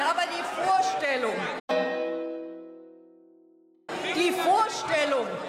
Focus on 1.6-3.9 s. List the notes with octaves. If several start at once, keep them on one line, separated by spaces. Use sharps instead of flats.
F#3 C4 E4 B4 D#5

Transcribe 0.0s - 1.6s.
Aber die Vorstellung,